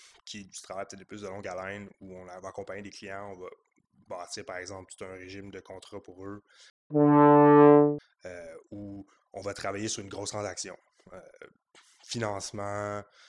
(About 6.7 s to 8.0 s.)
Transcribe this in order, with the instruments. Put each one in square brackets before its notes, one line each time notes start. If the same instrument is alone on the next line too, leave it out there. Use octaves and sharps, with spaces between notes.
[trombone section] D3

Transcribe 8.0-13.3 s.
euh, où on va travailler sur une grosse transaction. Euh, financement,